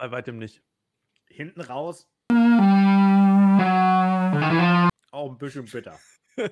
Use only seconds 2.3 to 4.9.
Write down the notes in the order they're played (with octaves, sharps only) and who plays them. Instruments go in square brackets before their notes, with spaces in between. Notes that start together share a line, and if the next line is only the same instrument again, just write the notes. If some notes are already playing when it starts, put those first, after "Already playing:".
Already playing: [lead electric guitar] A#3
G3
F#3
D3
D#3
E3
F3